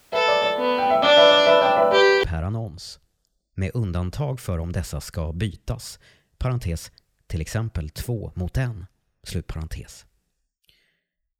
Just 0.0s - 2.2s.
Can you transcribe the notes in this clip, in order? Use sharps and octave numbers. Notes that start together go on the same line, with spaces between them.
A4 B4 E5
D5
D5
B3
G5
E5
D4 D5
B4 E5
D5
B4 E5
D5 G5
B4 E5
G4 B4